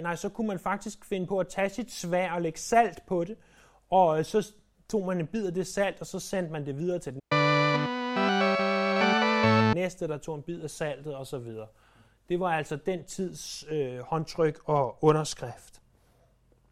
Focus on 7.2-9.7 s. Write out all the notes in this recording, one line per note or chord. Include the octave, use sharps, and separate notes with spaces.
D3 B4 D5
B3
G3 E5
F#5
C#5 E5
G3
E5
A3 D5 F#5
B4 D5
A2 C#5 E5